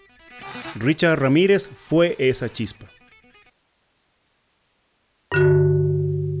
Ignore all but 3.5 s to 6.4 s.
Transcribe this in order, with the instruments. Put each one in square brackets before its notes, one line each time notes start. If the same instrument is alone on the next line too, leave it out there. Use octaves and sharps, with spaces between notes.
[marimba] G2 D3 F#4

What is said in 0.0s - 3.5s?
Richard Ramírez fue esa chispa.